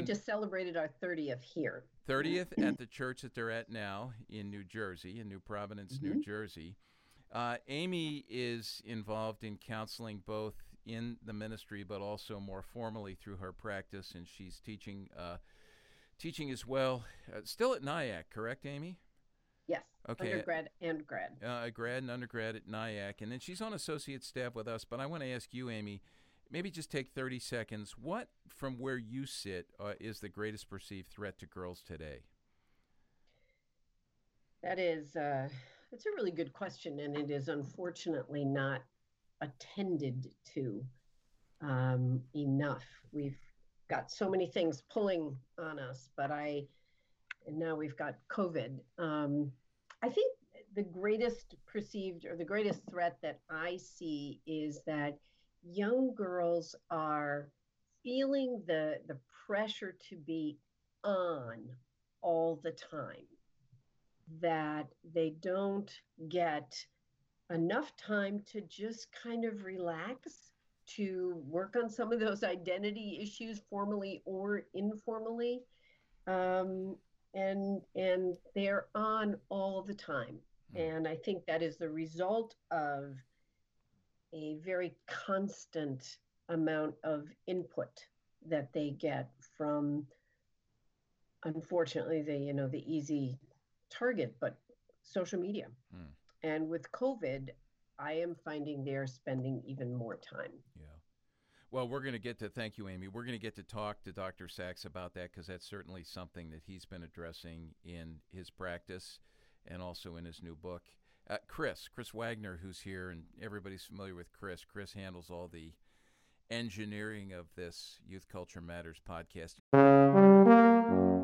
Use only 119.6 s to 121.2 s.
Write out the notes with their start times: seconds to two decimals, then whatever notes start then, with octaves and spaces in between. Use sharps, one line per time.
119.73 C#3
120.13 G3
120.46 A#3
120.89 F#2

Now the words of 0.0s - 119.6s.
We just celebrated our 30th here. 30th at the church that they're at now in New Jersey, in New Providence, mm-hmm. New Jersey. Uh, Amy is involved in counseling both in the ministry, but also more formally through her practice, and she's teaching, uh, teaching as well. Uh, still at Nyack, correct, Amy? Yes. Okay. Undergrad and grad. Uh, a grad and undergrad at Nyack, and then she's on associate staff with us. But I want to ask you, Amy maybe just take 30 seconds. What, from where you sit, uh, is the greatest perceived threat to girls today? That is, uh, that's a really good question, and it is unfortunately not attended to um, enough. We've got so many things pulling on us, but I, and now we've got COVID. Um, I think the greatest perceived or the greatest threat that I see is that young girls are feeling the the pressure to be on all the time that they don't get enough time to just kind of relax to work on some of those identity issues formally or informally um, and and they're on all the time mm. and i think that is the result of a very constant amount of input that they get from unfortunately the you know the easy target but social media. Hmm. and with covid i am finding they're spending even more time. Yeah. Well we're going to get to thank you amy. We're going to get to talk to dr Sax about that because that's certainly something that he's been addressing in his practice and also in his new book uh, Chris, Chris Wagner, who's here, and everybody's familiar with Chris. Chris handles all the engineering of this Youth Culture Matters podcast.